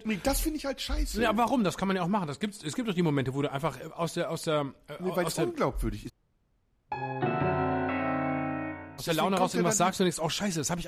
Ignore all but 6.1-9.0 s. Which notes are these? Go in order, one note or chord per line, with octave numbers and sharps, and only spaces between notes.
C3 G#5
D3 F3 A#3 F#4 E5
F#2 D3 C4
D#4 C#5 E5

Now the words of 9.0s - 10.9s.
aus der Laune raus ja irgendwas dann- sagst und denkst, oh scheiße, das habe ich